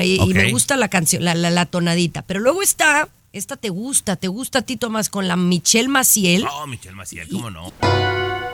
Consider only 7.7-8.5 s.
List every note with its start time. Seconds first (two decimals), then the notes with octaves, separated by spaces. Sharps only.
7.83 G2 C3 F4 F#4 B4 F#5